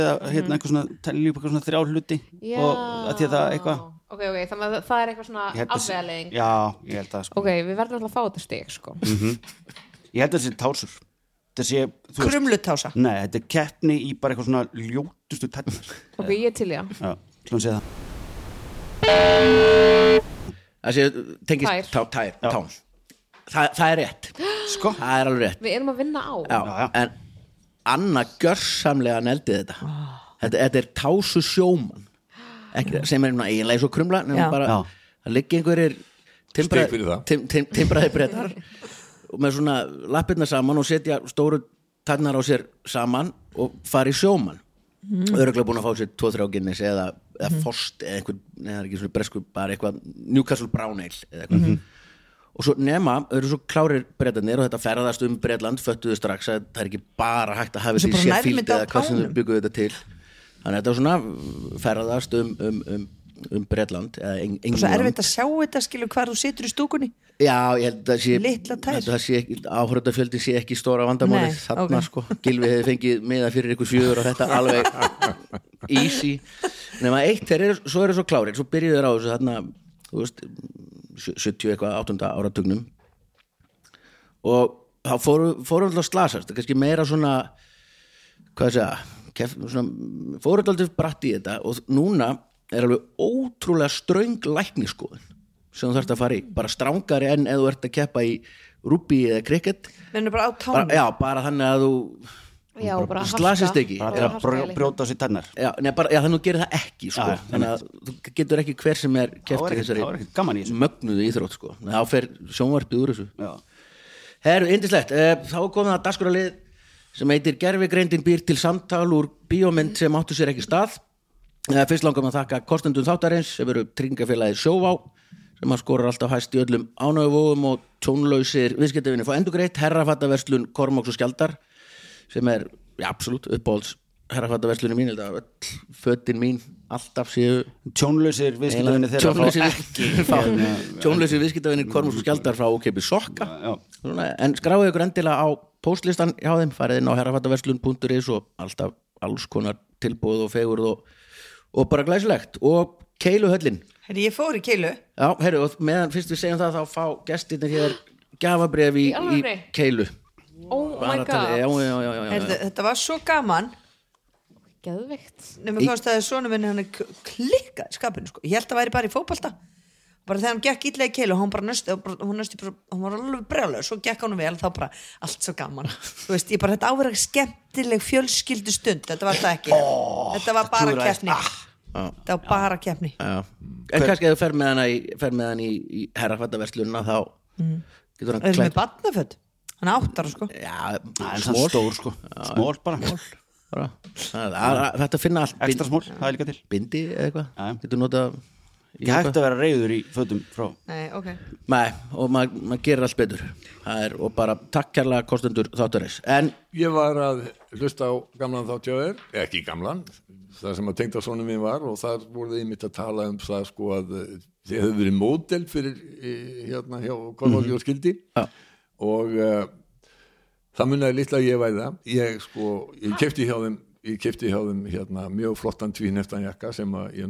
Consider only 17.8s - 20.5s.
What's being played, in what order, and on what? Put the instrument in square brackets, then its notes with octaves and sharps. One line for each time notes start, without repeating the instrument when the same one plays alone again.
[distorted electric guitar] A4 D#5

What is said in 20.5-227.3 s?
tengist Tær. tær, tám Þa, það er rétt. Sko, það er alveg rétt. Við erum að vinna á. Já, Já, já. en Anna gjörsamlega neldi þetta. Þetta, þetta er tásu sjóman ekki, sem er eiginlega krumla nema bara, Já. það liggi einhverjir timbraði brettar og með svona lappirna saman og setja stóru tannar á sér saman og fara í sjóman mm. öruglega búin að fá sér 2-3 ginnis eða, eða Fost eða einhver, neða ekki svona bresku bara eitthvað Newcastle Brown Ale eða eitthvað. Og svo nema, eru svo klárir brettarnir og þetta ferðast um Bretland föttuðu strax að það er ekki bara hægt að hafa Sheffield nærmynd á eða hvað sem þau tánum. bygguðu þetta til. Þannig að þetta er svona ferðast um, um, um, um Bretland eða Eng og svo erfitt að sjá þetta skilur hvar þú situr í stúkunni. Já, ég held að sé að það sé áhörðafjöldi sé ekki stóra vandamáli Nei, þarna ok. sko, Gilvi hefði fengið miða fyrir ykkur fjögur og þetta alveg easy. Nema eitt, þeir eru, svo eru svo klárir svo byrjuðu þeir á þessu þarna þú veist, 70 eitthvað 8. áratugnum. Og þá fóru, alltaf slasast, kannski meira svona hvað kef, svona, fóru alltaf bratt í þetta og núna er alveg ótrúlega ströng lækniskoðun sem þú þarft að fara í, bara strángari en eða þú ert að keppa í rúbí eða krikett bara já, bara þannig að þú já, bara slasist ekki. bara að brjóta á sér tætnar já, neða, bara, já, þannig að þú gerir það ekki sko. Já, þannig að þú getur ekki hver sem er keppt í ekkert- þessari er mögnuðu íþrótt sko. þá fer sjónvarpið úr þessu. Herru, indislegt, uh, þá er komið að dagskrálið sem heitir Gerfigreindin býr til samtal úr bíómynd sem áttu sér ekki stað Fyrst langar maður að þakka kostendum þáttarins sem eru tryggingafélagið Sjóvá sem að skorur alltaf hæst í öllum ánöfum og tónlausir viðskiptafinni fá endugreitt herrafattaverslun Kormáks og Skjaldar sem er, já, absolutt, uppáhalds herrafattaverslunum mín, fötin mín alltaf séu tjónlausir viðskiptavinni þeirra tjónlausir tjónlausir viðskiptavinir Kormáks og Skjaldar frá OKB Sokka. Já. Svona, en skráðu ykkur endilega á postlistan hjá þeim, farið inn á herrafattaverslun.is og alltaf alls konar tilbúð og fegurð og, og bara glæsilegt. Og keiluhöllin. Herri, ég fór í keilu. Já, herru, og meðan fyrst við segjum það þá fá gestirnir hér gafabref í, Í í alvöru? keilu. Oh my Bara god, já, já, já, já, já, Herri, já. þetta var svo gaman. Geðvikt nema komst að svona minni hann er klikkað í skapinu sko. ég held að væri bara í fótbalta bara þegar hann gekk illa í keilu hann bara nösti, hún bara, hann var alveg brjálega svo gekk hann vel þá bara allt svo gaman. Þú veist, ég bara þetta áverið skemmtileg fjölskyldu stund, þetta var það ekki. Þetta var bara keppni. Þetta var bara keppni. Já. en kannski ef þú fer með hann í, fer með hann í, í herrafattaverslunna þá getur hann klætt badnaföld hann er áttar sko. Já, er smól stór sko. Smól bara. Bara. Það- það- þetta finna allt Ekstra smól, það er líka til. bindi eða eitthvað. Já. getur notað Ekki hægt að vera reyður í fötum frá. Nei, ok. Nei, og maður mað gerir allt betur. Það er, og bara takk kærlega kostendur þátturis en Ég var að hlusta á gamlan þáttjáður, ekki gamlan, það sem að tengda sonum minn var og þar voru þið mitt að tala um það sko að eh, þið hefur verið módel fyrir eh, hérna hjá Kormáki og Skildi. Já. og uh, það munnaði litla að ég væða, ég sko, ég kefti hjá þeim ég kefti hjá þeim hérna mjög flottan tvíneftan jakka sem ég